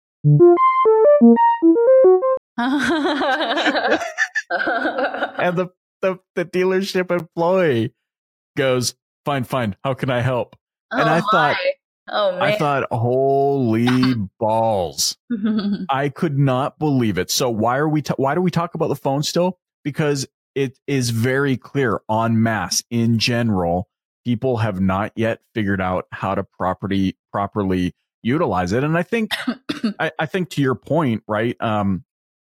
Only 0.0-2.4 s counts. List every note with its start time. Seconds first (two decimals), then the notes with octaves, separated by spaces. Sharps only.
0.24 D3
0.40 F4
0.57 C6
0.85 A4
1.05 D5
1.21 A#3
1.36 A#5
1.62 E4
1.75 A#4
1.87 C5
2.04 F#4
2.22 C5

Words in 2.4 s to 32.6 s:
and the, the the dealership employee goes, "Fine, fine. How can I help?" And oh I my. thought, Oh man. I thought, holy balls. I could not believe it. So why are we, ta- why do we talk about the phone still? Because it is very clear on mass in general. People have not yet figured out how to properly, properly utilize it. And I think, I, I, think to your point, right? Um,